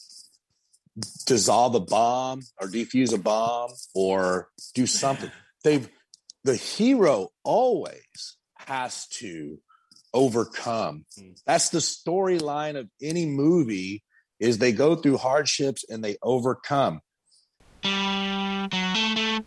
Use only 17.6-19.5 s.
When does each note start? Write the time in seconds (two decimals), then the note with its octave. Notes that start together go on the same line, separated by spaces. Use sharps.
17.85 G3
18.73 F#3
18.94 A3
19.16 A3